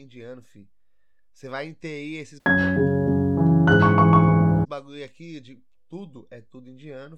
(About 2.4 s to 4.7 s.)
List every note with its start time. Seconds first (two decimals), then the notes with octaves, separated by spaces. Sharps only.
2.46 F#2 G#6
2.76 C#3
3.07 F#2
3.37 E3
3.67 G#2 F#6
3.82 C#6
3.98 E3 C#6
4.13 C#6
4.28 E3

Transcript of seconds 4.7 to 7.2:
bagulho aqui, de tudo, é tudo indiano,